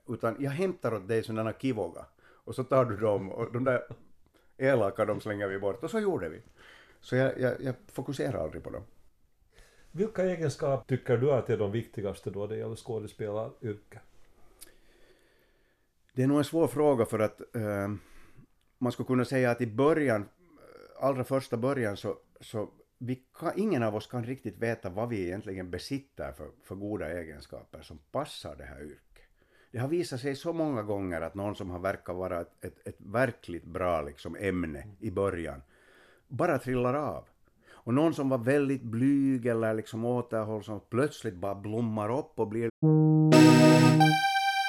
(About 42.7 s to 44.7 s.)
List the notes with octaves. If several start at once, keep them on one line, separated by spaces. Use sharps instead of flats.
D#3
B2 D#4 E7
G5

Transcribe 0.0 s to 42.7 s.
Utan jag hämtar åt dig sådana kivoga. Och så tar du dem och de där elaka de slänger vi bort. Och så gjorde vi. Så jag, jag, jag fokuserar aldrig på dem. Vilka egenskaper tycker du att är de viktigaste då det gäller skådespelaryrket? Det är nog en svår fråga för att eh, man skulle kunna säga att i början, allra första början så, så vi kan, ingen av oss kan riktigt veta vad vi egentligen besitter för, för goda egenskaper som passar det här yrket. Det har visat sig så många gånger att någon som har verkat vara ett, ett, ett verkligt bra liksom, ämne i början bara trillar av. Och någon som var väldigt blyg eller liksom återhållsam plötsligt bara blommar upp och blir